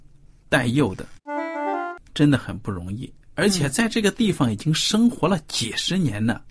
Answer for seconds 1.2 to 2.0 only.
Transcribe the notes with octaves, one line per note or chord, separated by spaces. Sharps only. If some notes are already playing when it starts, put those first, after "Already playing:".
D4
E4
D4
G4
F4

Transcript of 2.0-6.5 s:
真的很不容易，而且在这个地方已经生活了几十年了。